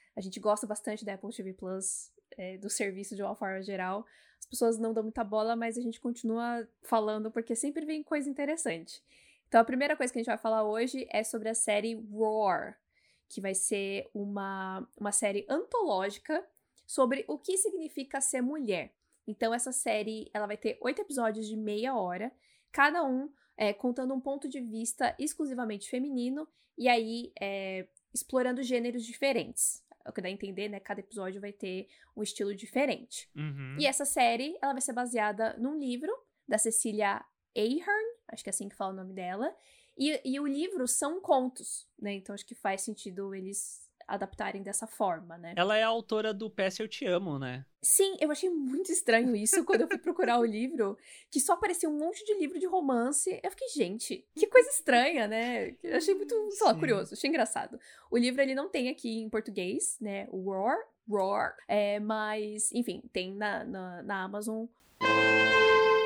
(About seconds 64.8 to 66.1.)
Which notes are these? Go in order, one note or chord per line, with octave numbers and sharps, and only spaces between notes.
A2 C5
A4